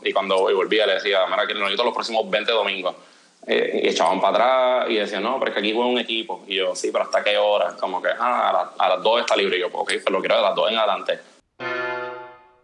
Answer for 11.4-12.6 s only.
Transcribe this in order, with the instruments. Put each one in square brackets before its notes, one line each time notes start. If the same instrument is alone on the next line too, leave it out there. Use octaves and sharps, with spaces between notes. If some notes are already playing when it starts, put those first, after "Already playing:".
[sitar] B2 [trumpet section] F4